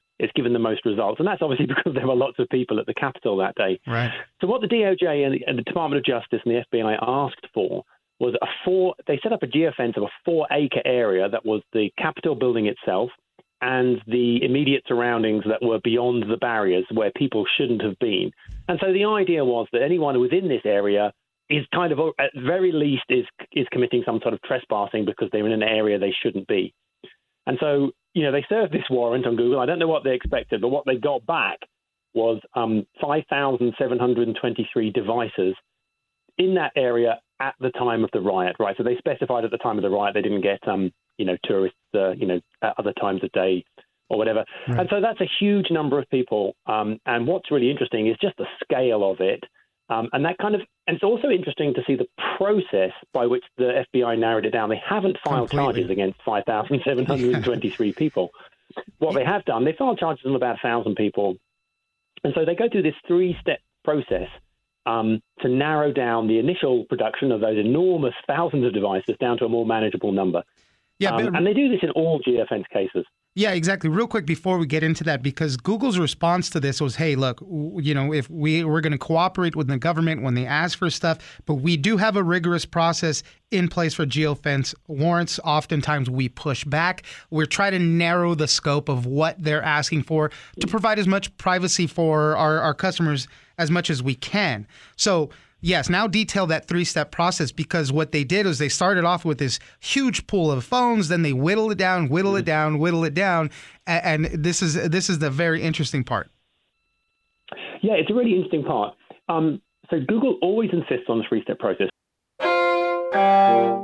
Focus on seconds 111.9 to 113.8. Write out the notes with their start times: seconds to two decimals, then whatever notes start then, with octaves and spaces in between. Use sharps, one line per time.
112.41 F4 C5
113.12 G3
113.48 A#2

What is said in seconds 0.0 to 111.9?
it's given the most results, and that's obviously because there were lots of people at the Capitol that day. Right. So what the DOJ and the, and the Department of Justice and the FBI asked for was a four. They set up a geofence of a four-acre area that was the Capitol building itself and the immediate surroundings that were beyond the barriers where people shouldn't have been. And so the idea was that anyone within this area is kind of at very least is is committing some sort of trespassing because they're in an area they shouldn't be. And so, you know, they served this warrant on Google. I don't know what they expected, but what they got back was um, 5,723 devices in that area at the time of the riot, right? So they specified at the time of the riot they didn't get, um, you know, tourists, uh, you know, at other times of day or whatever. Right. And so that's a huge number of people. Um, and what's really interesting is just the scale of it. Um, and that kind of, and it's also interesting to see the process by which the FBI narrowed it down. They haven't filed Completely. charges against 5,723 people. What they have done, they filed charges on about 1,000 people. And so they go through this three step process um, to narrow down the initial production of those enormous thousands of devices down to a more manageable number. Yeah, um, and they do this in all geofence cases. Yeah, exactly. Real quick before we get into that, because Google's response to this was, "Hey, look, you know, if we we're going to cooperate with the government when they ask for stuff, but we do have a rigorous process in place for geofence warrants. Oftentimes, we push back. We're trying to narrow the scope of what they're asking for to provide as much privacy for our, our customers as much as we can. So." Yes, now detail that three step process because what they did was they started off with this huge pool of phones, then they whittle it down, whittle it mm-hmm. down, whittle it down, and, this is this is the very interesting part. Yeah, it's a really interesting part. Um, so Google always insists on the three step process.